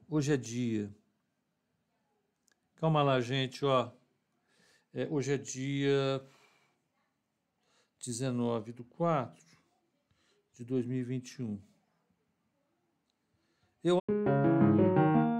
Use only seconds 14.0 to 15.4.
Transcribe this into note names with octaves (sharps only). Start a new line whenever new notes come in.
G#3
C#3
E3
G#2
F#3
D#3
A#3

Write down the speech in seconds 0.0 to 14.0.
hoje é dia. Calma lá, gente, ó. É, hoje é dia 19 de 4 de 2021. Eu